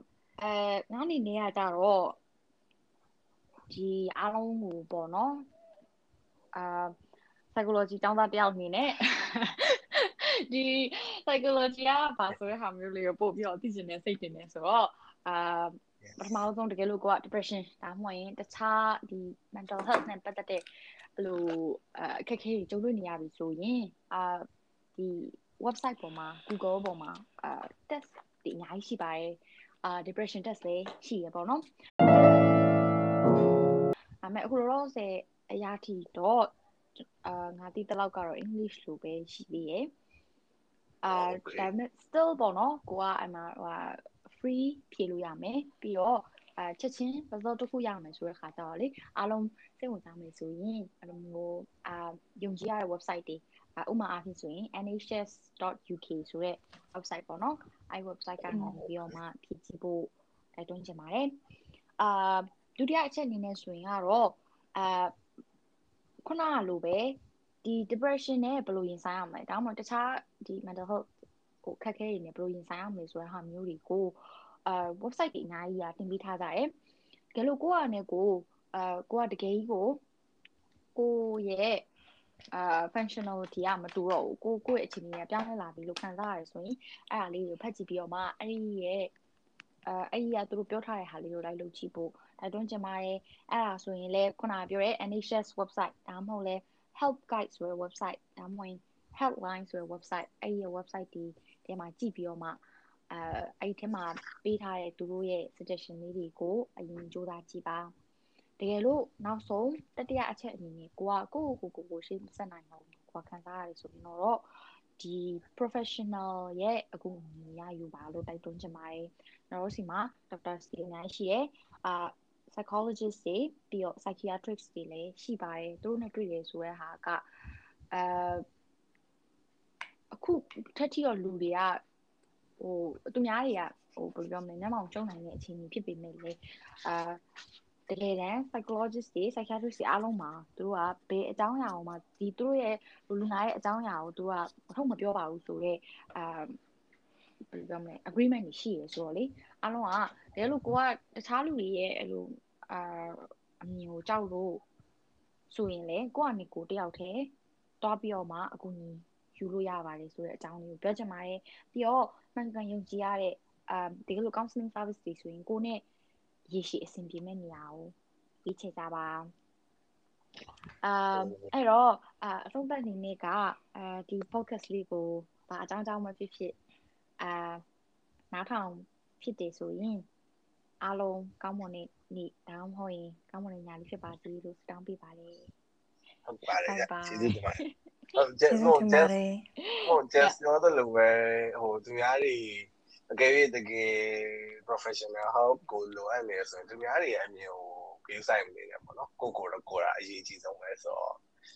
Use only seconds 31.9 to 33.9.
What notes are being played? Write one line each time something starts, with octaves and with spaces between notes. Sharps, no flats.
A2 E3 A#3 C#4 F5
E5
D5
E5
C#3 F3 A#3 C#4